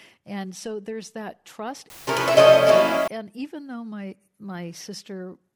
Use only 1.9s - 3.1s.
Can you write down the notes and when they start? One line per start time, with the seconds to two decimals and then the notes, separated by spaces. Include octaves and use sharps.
2.07 A2 F3 A3 C#4 A#4
2.17 B4
2.28 E5
2.37 A2 F3 A3 C#4 D#5
2.67 F#3 A#3 C#4 E4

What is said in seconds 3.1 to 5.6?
And even though my my sister